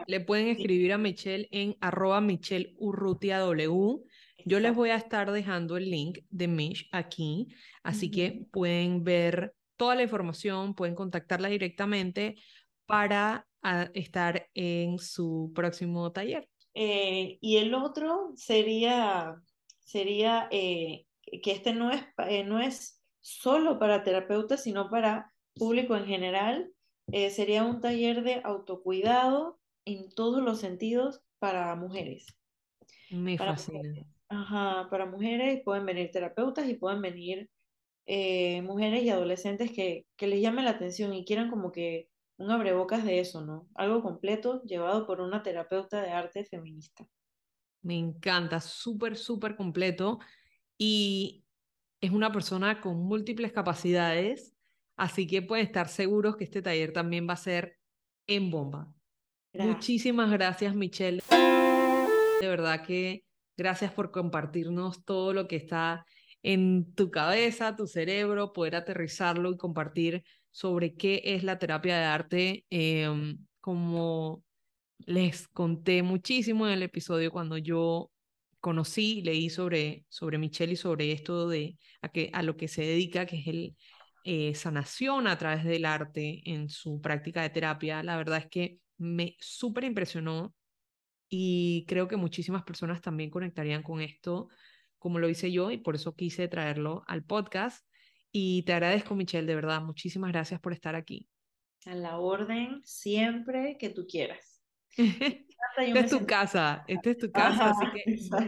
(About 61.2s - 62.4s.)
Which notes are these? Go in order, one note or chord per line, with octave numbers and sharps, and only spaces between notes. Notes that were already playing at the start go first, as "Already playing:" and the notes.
C4 E4 F4 F5
A4